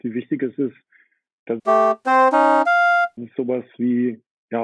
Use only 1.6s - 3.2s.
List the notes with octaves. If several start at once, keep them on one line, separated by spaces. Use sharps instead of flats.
A3 G4
C4 C5
C#4 D#4
F5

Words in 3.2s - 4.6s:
es sowas wie, ja,